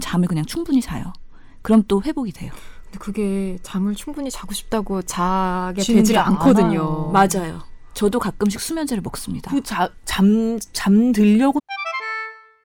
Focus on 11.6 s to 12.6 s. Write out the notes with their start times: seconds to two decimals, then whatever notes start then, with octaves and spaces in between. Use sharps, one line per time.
11.70 G5
11.77 D6
11.85 E5
11.93 C6
12.01 A4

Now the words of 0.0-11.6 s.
잠을 그냥 충분히 자요. 그럼 또 회복이 돼요. 근데 그게 잠을 충분히 자고 싶다고 자게 되질 게 않거든요. 않아요. 맞아요. 저도 가끔씩 수면제를 먹습니다. 그잠 잠들려고